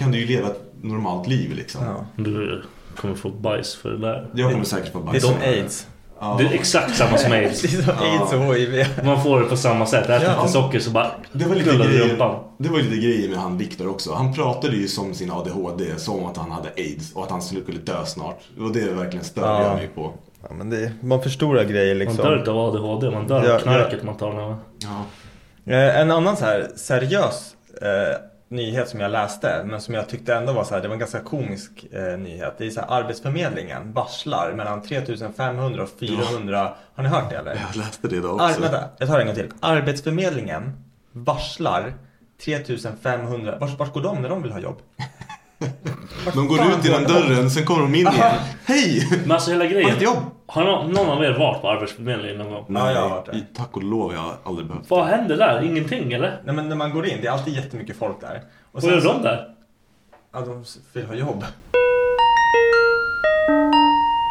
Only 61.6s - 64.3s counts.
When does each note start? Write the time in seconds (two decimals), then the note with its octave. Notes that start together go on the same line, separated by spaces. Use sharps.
61.74 B4
62.19 A#5
62.37 A#6
62.54 A#4
62.73 F6
63.24 D#5
63.48 D4
63.73 A#5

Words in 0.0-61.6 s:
kan du ju leva ett normalt liv liksom. Ja. Du kommer få bajs för det där. Jag kommer säkert få Det är bajs. som aids. Ja. Det är exakt samma som aids. Det är som aids och hiv. Man får det på samma sätt. Äter Ja. lite socker så bara Det var lite grejer, rumpan. det var lite grejer med han Viktor också. Han pratade ju som sin ADHD, som att han hade aids och att han skulle dö snart. Det var det verkligen störde Ja. jag mig på. Ja, men det, man förstorar grejer Man liksom. dör inte av ADHD, man dör Ja, av knarket man tar när Ja. Eh, En annan så här seriös eh, nyhet som jag läste men som jag tyckte ändå var så här, det var en ganska komisk eh, nyhet. Det är så här, Arbetsförmedlingen varslar mellan 3500 och 400. Har ni hört det eller? Jag läste det idag Ar- också. vänta, jag tar en gång till. Arbetsförmedlingen varslar 3500. Vart, vart går de när de vill ha jobb? De går ut genom dörren, sen kommer de in igen. Hej! Men alltså hela Har grejen. ett jobb? Har någon, någon av er varit på Arbetsförmedlingen någon gång? Ja, jag har varit där. i- tack och lov jag har aldrig behövt Vad händer där? Ingenting eller? Nej men när man går in, det är alltid jättemycket folk där. Och Vad gör de där? Ja, de vill ha jobb.